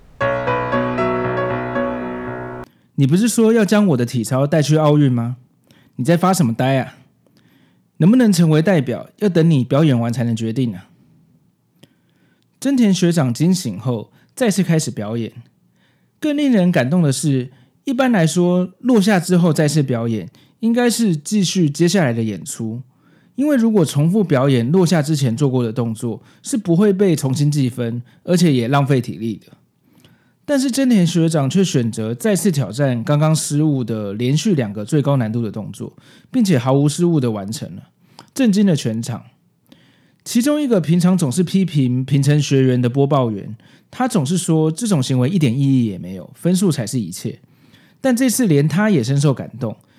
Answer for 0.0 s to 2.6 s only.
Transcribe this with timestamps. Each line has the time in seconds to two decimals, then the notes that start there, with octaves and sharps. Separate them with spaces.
0.21 B1 C#5
0.47 B1 B4
0.72 B2 C#5
0.98 F#3 E5
1.24 B1
1.37 C#5
1.50 B1
1.75 B2 C#5
2.01 F#3
2.27 B1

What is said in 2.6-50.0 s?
你不是说要将我的体操带去奥运吗？你在发什么呆啊？能不能成为代表，要等你表演完才能决定啊。”真田学长惊醒后，再次开始表演。更令人感动的是，一般来说，落下之后再次表演，应该是继续接下来的演出。因为如果重复表演落下之前做过的动作，是不会被重新计分，而且也浪费体力的。但是真田学长却选择再次挑战刚刚失误的连续两个最高难度的动作，并且毫无失误的完成了，震惊了全场。其中一个平常总是批评平成学员的播报员，他总是说这种行为一点意义也没有，分数才是一切。但这次连他也深受感动，